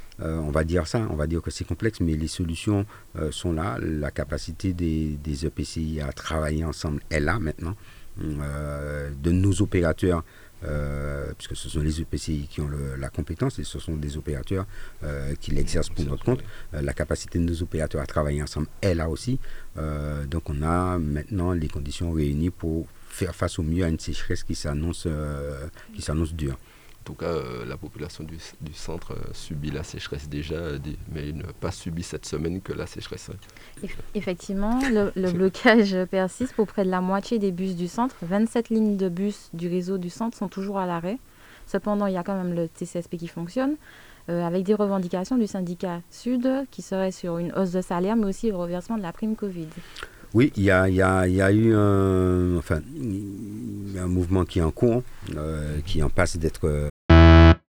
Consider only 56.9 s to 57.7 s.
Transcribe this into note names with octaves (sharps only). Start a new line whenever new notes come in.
E2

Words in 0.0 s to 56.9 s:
on va dire ça, on va dire que c'est complexe, mais les solutions sont là. La capacité des, des EPCI à travailler ensemble est là maintenant. Euh, de nos opérateurs, euh, puisque ce sont les EPCI qui ont la compétence et ce sont des opérateurs euh, qui l'exercent pour notre compte. la capacité de nos opérateurs à travailler ensemble est là aussi. donc on a maintenant les conditions réunies pour faire face au mieux à une sécheresse qui s'annonce qui s'annonce dure. En tout cas, euh, la population du, centre euh, subit la sécheresse déjà, euh, mais n'a pas subi cette semaine que la sécheresse. Effectivement, le, blocage persiste pour près de la moitié des bus du centre. 27 lignes de bus du réseau du centre sont toujours à l'arrêt. Cependant, il y a quand même le TCSP qui fonctionne, avec des revendications du syndicat Sud qui serait sur une hausse de salaire, mais aussi le reversement de la prime Covid. Oui, il y a, y, a, y a, eu un, enfin, un mouvement qui est en cours, euh, qui en passe d'être